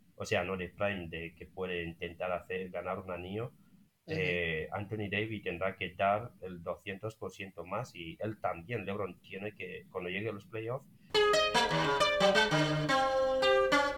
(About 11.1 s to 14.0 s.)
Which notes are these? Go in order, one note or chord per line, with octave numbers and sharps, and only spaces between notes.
G#4
D#5
A3
D#2
C#3
D5
F#3
G#3
D3
C4
G4
C#4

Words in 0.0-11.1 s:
o sea, no de Prime, de que puede intentar hacer ganar un anillo, eh, Anthony Davis tendrá que dar el 200% más y él también, LeBron, tiene que, cuando llegue a los playoffs,